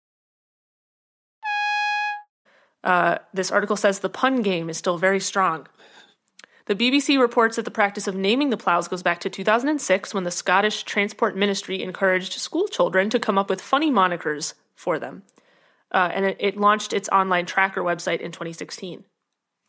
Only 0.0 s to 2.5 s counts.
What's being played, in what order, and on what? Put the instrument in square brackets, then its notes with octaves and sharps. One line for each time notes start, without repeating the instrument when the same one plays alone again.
[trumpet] G#5